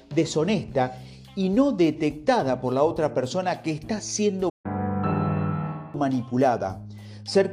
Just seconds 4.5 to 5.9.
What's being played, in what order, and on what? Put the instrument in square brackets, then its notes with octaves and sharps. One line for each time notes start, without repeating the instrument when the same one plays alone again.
[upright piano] D2 [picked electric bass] G2
[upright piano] A#1 D#2 E6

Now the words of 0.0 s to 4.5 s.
deshonesta y no detectada por la otra persona que está siendo